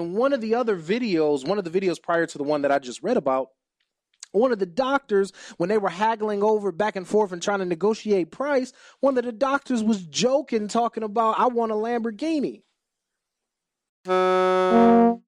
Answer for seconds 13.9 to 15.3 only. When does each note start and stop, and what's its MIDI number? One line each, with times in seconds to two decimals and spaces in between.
14.08 15.13 54
14.71 15.08 58